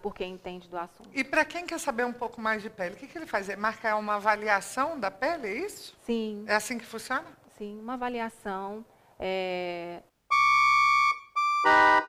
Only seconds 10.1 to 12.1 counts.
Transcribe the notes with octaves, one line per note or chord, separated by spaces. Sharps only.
C#6 D6
D6
D#4 G4 B4 A#5 B5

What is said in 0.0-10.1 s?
por quem entende do assunto. E para quem quer saber um pouco mais de pele, o que, que ele faz? É marcar uma avaliação da pele, é isso? Sim, É assim que funciona? sim, uma avaliação, é,